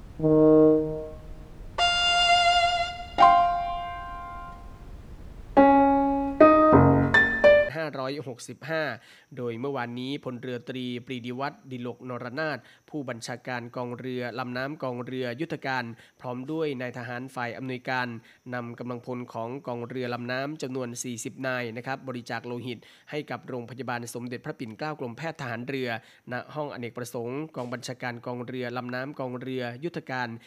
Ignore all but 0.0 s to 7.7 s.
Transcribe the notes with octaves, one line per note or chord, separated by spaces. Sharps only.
D#3
F5
F5 G5 C6
C#4
D#4
F#1
A6
D5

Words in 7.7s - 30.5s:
2565 โดยเมื่อวานนี้พลเรือตรีปรีดีวัฒน์ดิลกนรนาถ ผู้บัญชาการกองเรือลำน้ำกองเรือยุทธการพร้อมด้วยนายทหารฝ่ายอำนวยการนำกำลังพลของกองเรือลำน้ำจำนวน 40 นายนะครับบริจาคโลหิต ให้กับโรงพยาบาลสมเด็จพระปิ่นกล้ากรมแพทย์ทหารเรือณ ห้องอเนกประสงค์ กองบัญชาการกองเรือลำน้ำกองเรือ ยุทธการ